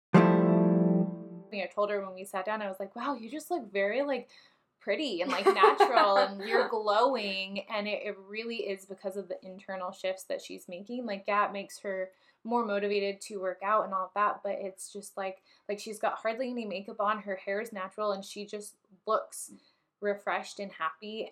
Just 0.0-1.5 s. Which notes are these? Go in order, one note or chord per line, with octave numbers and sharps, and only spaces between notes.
F3 G3 A3 E4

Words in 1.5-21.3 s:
me, I told her when we sat down, I was like, wow, you just look very like pretty and like natural and you're glowing and it, it, really is because of the internal shifts that she's making like that makes her more motivated to work out and all that but it's just like like she's got hardly any makeup on her hair is natural and she just looks refreshed and happy